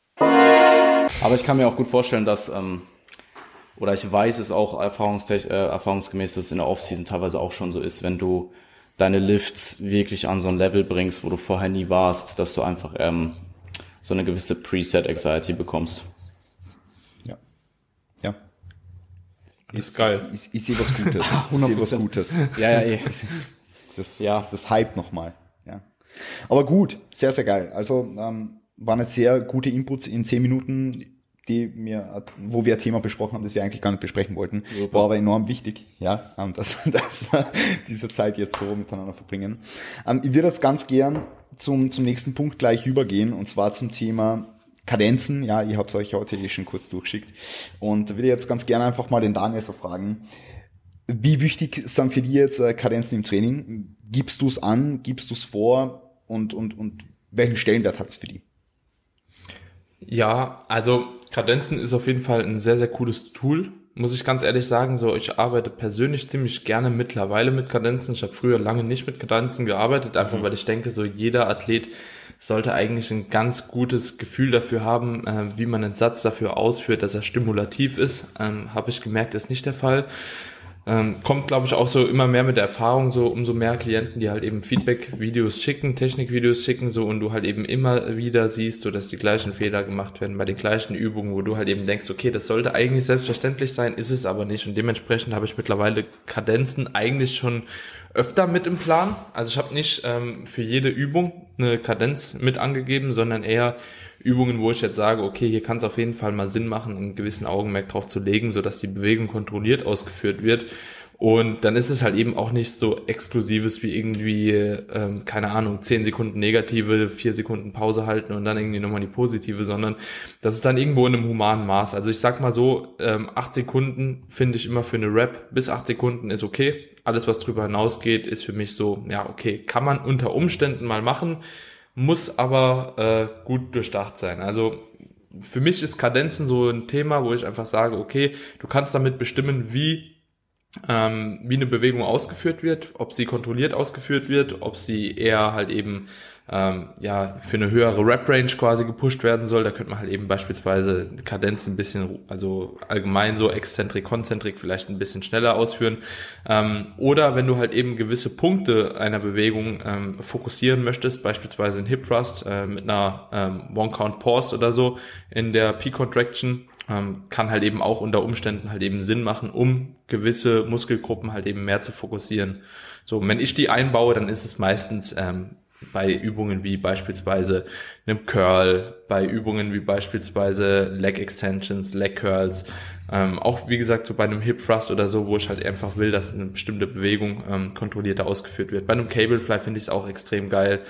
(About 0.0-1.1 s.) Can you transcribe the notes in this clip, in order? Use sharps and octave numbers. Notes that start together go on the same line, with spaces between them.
A#3 C#4 F4 F#4 B4 D#5